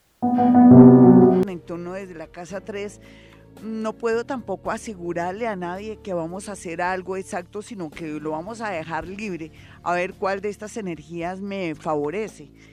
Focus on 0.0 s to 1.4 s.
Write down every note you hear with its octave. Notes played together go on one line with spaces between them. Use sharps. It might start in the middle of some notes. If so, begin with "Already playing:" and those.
B3
B3
B3
C3
F#4
F#3
F#3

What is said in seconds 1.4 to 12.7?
Neptuno desde la casa 3, no puedo tampoco asegurarle a nadie que vamos a hacer algo exacto, sino que lo vamos a dejar libre, a ver cuál de estas energías me favorece.